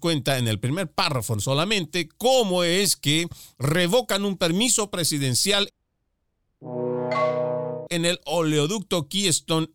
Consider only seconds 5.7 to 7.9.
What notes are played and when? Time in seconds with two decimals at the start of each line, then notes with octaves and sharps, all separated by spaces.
6.63 B2 D#3
7.12 D#5 C#6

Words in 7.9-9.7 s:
en el oleoducto Keystone